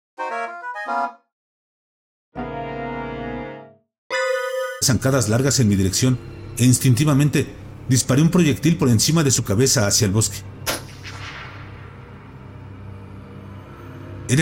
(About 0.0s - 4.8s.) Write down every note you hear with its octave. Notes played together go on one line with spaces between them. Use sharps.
D#4 F#4 C5 G5
A#3 A#4 C#5 E5
F4
B4
D#5 G#5
A#3 B3 C#4 F4
A#1 G#2 C#3 A#3 B3 A#4 E5 F5
B4 C5 D#6 F#6 A6 B6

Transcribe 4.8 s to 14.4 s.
zancadas largas en mi dirección e instintivamente disparé un proyectil por encima de su cabeza hacia el bosque. Era